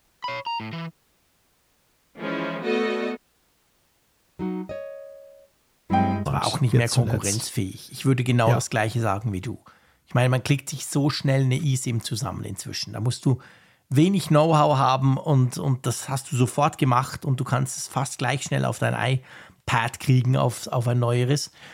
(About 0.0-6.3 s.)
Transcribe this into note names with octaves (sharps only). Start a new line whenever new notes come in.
C#5 B5
A#5
A2
E3
E3 F3 G#3 C#4 E4
A3 B3 F#4 A4 D5 D#5
F#3 D#4 F#4
C#5 D#5
G2 F#3 G#3 A3 C4 E4 G5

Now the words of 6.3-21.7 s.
Das war auch nicht mehr konkurrenzfähig. Zuletzt. Ich würde genau ja. das Gleiche sagen wie du. Ich meine, man klickt sich so schnell eine eSIM zusammen inzwischen. Da musst du wenig Know-how haben und, und das hast du sofort gemacht und du kannst es fast gleich schnell auf dein iPad kriegen, auf, auf ein neueres,